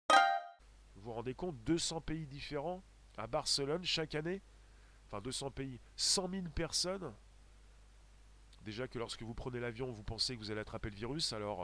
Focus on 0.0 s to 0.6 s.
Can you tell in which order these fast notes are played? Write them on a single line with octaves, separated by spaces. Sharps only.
D#5 G5 F5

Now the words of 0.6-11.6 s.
Vous vous rendez compte, 200 pays différents à Barcelone chaque année? Enfin 200 pays, 100 000 personnes? Déjà que lorsque vous prenez l'avion, vous pensez que vous allez attraper le virus, alors